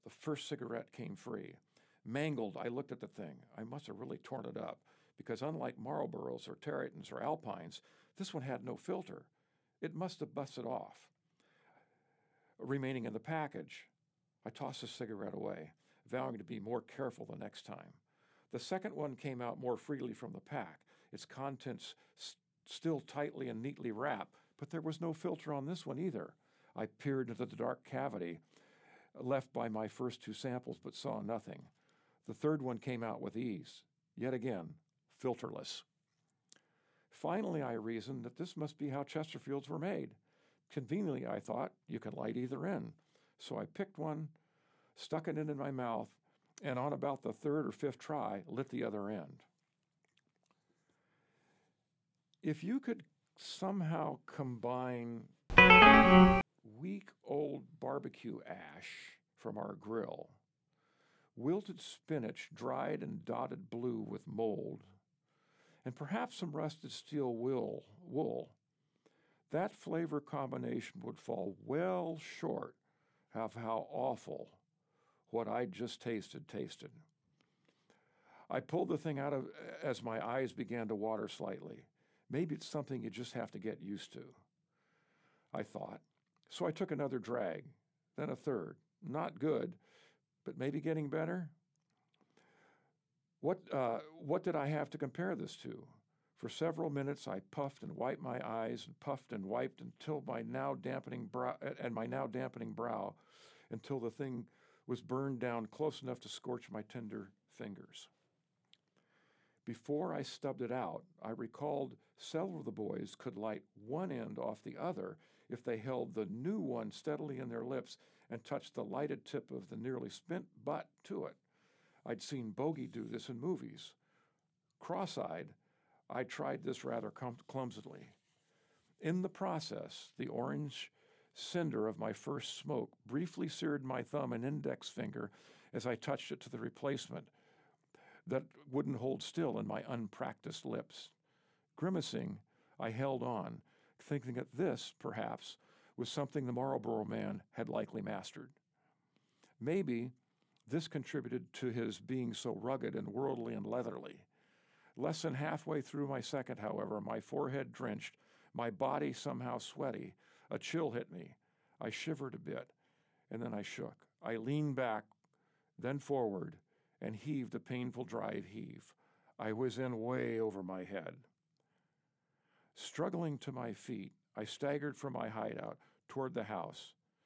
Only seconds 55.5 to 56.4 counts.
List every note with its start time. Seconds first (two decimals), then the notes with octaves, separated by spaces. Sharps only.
55.58 F#3 B4
55.70 A4
55.82 A3 C#4 G#4
55.94 G4
56.04 F#3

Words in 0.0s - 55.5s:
The first cigarette came free. Mangled, I looked at the thing. I must have really torn it up because unlike Marlboros or Tareytons or Alpines, this one had no filter. It must have busted off. Remaining in the package, I tossed the cigarette away, vowing to be more careful the next time. The second one came out more freely from the pack, its contents st- still tightly and neatly wrapped, but there was no filter on this one either. I peered into the dark cavity left by my first two samples, but saw nothing. The third one came out with ease. Yet again, filterless. Finally, I reasoned that this must be how Chesterfields were made. Conveniently, I thought, you can light either end. So I picked one, stuck it into my mouth, and on about the third or fifth try, lit the other end. If you could somehow combine